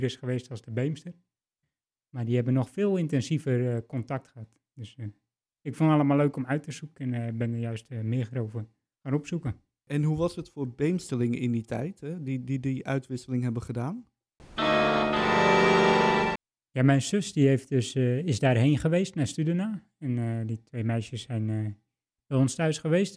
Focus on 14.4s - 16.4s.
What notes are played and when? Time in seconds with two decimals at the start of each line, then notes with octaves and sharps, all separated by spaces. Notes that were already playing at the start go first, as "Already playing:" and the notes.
14.59 D2 A3 A#3 D#4
15.13 G2 F3 G3 G#3 G4 A#4 A5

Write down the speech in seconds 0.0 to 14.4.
is geweest als de Beemster. Maar die hebben nog veel intensiever uh, contact gehad. Dus uh, ik vond het allemaal leuk om uit te zoeken en uh, ben er juist meer over gaan opzoeken. En hoe was het voor Beemsterlingen in die tijd, hè? Die, die die uitwisseling hebben gedaan?